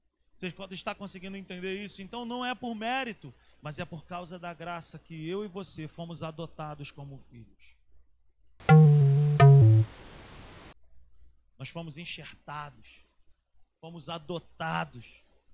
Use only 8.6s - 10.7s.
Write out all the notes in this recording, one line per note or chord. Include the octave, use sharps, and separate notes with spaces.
D#3
D3
C#3
D3
C#3
A2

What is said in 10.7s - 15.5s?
Nós fomos enxertados, fomos adotados,